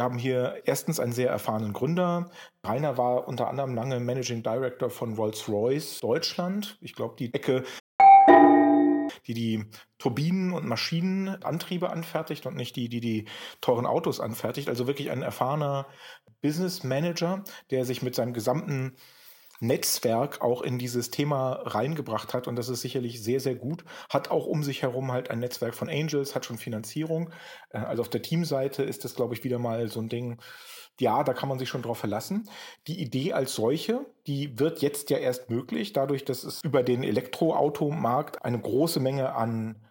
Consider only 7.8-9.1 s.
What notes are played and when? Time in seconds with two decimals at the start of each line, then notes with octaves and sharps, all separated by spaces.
8.00 G5
8.28 D4 F4 A4 E5